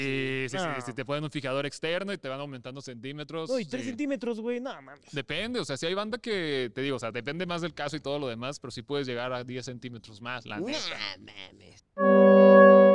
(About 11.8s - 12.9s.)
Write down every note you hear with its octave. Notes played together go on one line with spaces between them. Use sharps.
G3 B3 C#5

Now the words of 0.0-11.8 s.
Sí, sí, sí, No. sí, Te ponen un fijador externo y te van aumentando centímetros. Uy, 3 sí. centímetros, güey. No, mames. Depende, o sea, si hay banda que, te digo, o sea, depende más del caso y todo lo demás, pero sí puedes llegar a 10 centímetros más, la neta. mames.